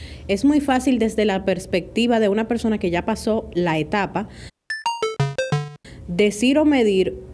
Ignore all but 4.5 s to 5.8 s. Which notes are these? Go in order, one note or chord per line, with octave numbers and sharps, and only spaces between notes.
A6
A#5
A4
C#3
C5
D3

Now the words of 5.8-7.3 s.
decir o medir